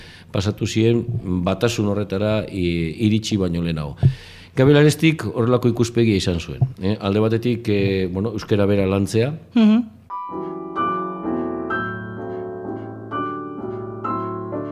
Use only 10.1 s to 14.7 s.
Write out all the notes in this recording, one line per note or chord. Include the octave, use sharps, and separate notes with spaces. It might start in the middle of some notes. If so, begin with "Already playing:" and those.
Already playing: B5 D6
F#2 E3 G3
F#1 F#2 E3 D6 F#6
E2 B2 A3 C4 E4
B1 A2 F#3 E6 G6
G2 F#3 A3 C4
A1 A2 G3 C4 E4
F#2 D3 G3 D4 D6 F#6
B1 A2 G3
A2 F#3 C4 E4 C6 E6
D3 A3 D4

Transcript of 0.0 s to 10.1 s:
pasatu ziren batasun horretara iritsi baino lehenago. Gabriel Arestik horrelako ikuspegia izan zuen. Eh? Alde batetik, eh, bueno, Euskara bera lantzea, mhm.